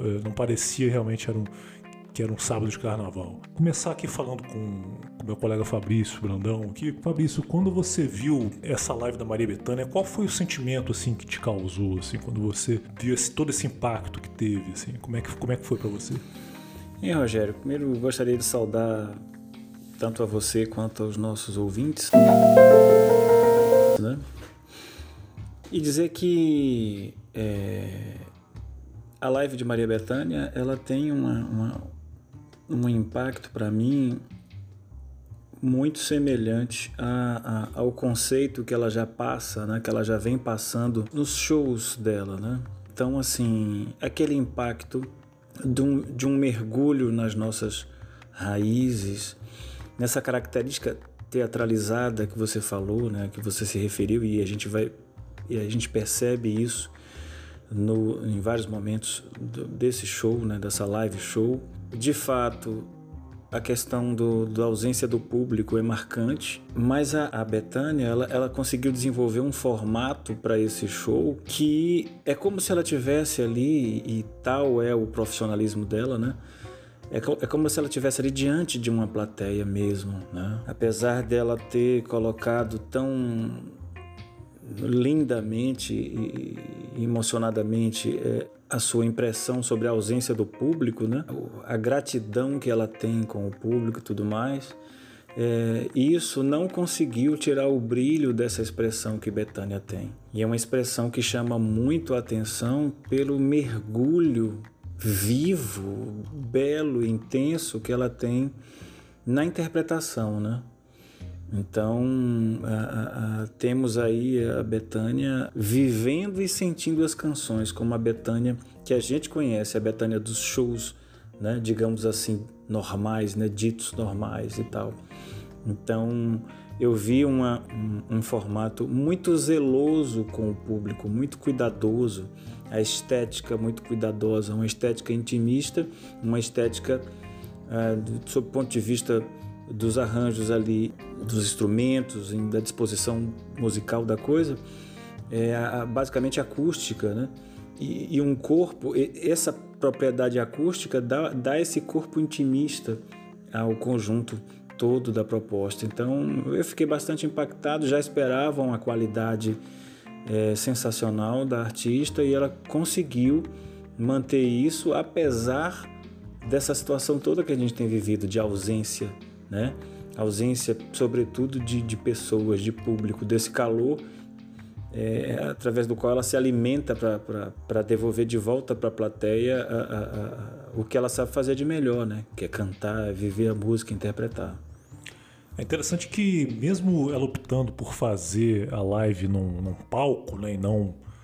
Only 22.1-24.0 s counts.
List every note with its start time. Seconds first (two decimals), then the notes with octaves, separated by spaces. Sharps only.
22.13 A#2 G3 E5
22.28 F5
22.42 E5
22.57 C5
22.71 A4
22.90 A4
23.09 A#4
23.29 A#4
23.43 A#4
23.57 A#4
23.72 C5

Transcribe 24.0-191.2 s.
né? E dizer que é, a live de Maria Bethânia ela tem uma, uma um impacto para mim muito semelhante a, a, ao conceito que ela já passa, né? Que ela já vem passando nos shows dela, né? Então, assim, aquele impacto de um, de um mergulho nas nossas raízes, nessa característica teatralizada que você falou, né, que você se referiu e a gente vai e a gente percebe isso no, em vários momentos desse show, né, dessa live show. De fato, a questão do, da ausência do público é marcante, mas a, a Betânia ela, ela conseguiu desenvolver um formato para esse show que é como se ela tivesse ali e tal é o profissionalismo dela, né? É, é como se ela estivesse ali diante de uma plateia mesmo, né? Apesar dela ter colocado tão lindamente e emocionadamente é, a sua impressão sobre a ausência do público, né? A gratidão que ela tem com o público e tudo mais. É, isso não conseguiu tirar o brilho dessa expressão que Betânia tem. E é uma expressão que chama muito a atenção pelo mergulho vivo, belo, intenso que ela tem na interpretação, né? Então, a, a, temos aí a Betânia vivendo e sentindo as canções, como a Betânia que a gente conhece, a Betânia dos shows, né, digamos assim, normais, né, ditos normais e tal. Então, eu vi uma, um, um formato muito zeloso com o público, muito cuidadoso, a estética muito cuidadosa, uma estética intimista, uma estética, uh, sob o ponto de vista dos arranjos ali, dos instrumentos, da disposição musical da coisa, é basicamente acústica, né? E, e, um corpo, essa propriedade acústica dá, dá esse corpo intimista ao conjunto todo da proposta. Então eu fiquei bastante impactado, já esperava uma qualidade é, sensacional da artista e ela conseguiu manter isso apesar dessa situação toda que a gente tem vivido de ausência né? ausência, sobretudo, de, de pessoas, de público, desse calor é, através do qual ela se alimenta para devolver de volta para a plateia a, a, a, o que ela sabe fazer de melhor, né? que é cantar, viver a música, interpretar. É interessante que, mesmo ela optando por fazer a live num, num palco né, e não,